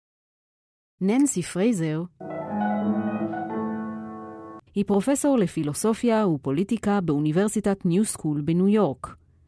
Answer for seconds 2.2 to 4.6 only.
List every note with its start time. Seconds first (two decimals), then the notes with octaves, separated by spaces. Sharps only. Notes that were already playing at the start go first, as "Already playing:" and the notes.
Already playing: D#3 F#3 D#5 E5 F#5
2.30 E5
2.41 A5
2.47 G#3 G#5
2.61 F#5
2.70 E5
2.82 A2
2.93 D#5
3.07 D#5
3.15 E3 E5
3.33 F#5
3.50 A3 A5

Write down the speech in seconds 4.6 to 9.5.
היא פרופסור לפילוסופיה ופוליטיקה באוניברסיטת ניו סקול בניו יורק.